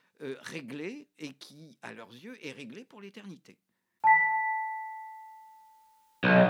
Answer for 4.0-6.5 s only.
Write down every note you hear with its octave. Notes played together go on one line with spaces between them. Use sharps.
A5 B6
B1